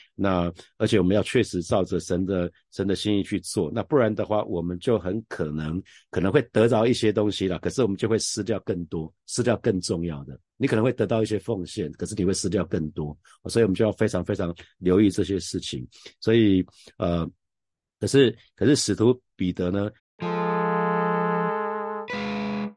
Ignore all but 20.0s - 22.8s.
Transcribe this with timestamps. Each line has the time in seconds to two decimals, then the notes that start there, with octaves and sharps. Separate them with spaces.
20.22 F3 G#3 A4
22.10 G#3 B4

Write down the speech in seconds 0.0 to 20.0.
那而且我们要确实照着神的神的心意去做。那不然的话，我们就很可能可能会得着一些东西了，可是我们就会失掉更多，失掉更重要的。你可能会得到一些奉献，可是你会失掉更多。所以我们就要非常非常留意这些事情。所以呃。可是，可是使徒彼得呢？